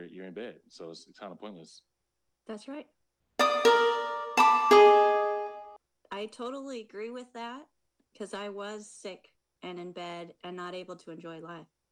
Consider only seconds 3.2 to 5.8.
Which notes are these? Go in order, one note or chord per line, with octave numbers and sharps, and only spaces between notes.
D5 D#6
A#4 D5
A5 B5 D6
G#4 D#5 D6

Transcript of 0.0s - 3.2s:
you're you're in bed. So it's kind of pointless. That's right.